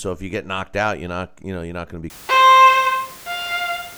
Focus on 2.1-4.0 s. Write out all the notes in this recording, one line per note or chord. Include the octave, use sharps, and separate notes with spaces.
C5
F5